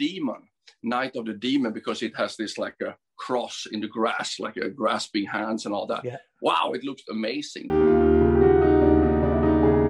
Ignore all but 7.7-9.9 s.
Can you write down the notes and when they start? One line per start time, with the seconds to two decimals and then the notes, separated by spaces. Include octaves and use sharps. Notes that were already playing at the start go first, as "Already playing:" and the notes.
Already playing: D#2 G4
7.81 D#2
7.87 F4
8.00 D#2
8.14 F4
8.21 C#3
8.35 G4
8.41 D#2 F#4
8.61 F3 D#4
8.81 D#2 D4
9.02 D#2 D#4
9.22 C#3 D4
9.33 E4
9.43 C#3 D#4
9.63 C#3 G#4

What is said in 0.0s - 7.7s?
Demon, Night of the Demon, because it has this like a cross in the grass, like a grasping hands and all that. Yeah. Wow, it looks amazing.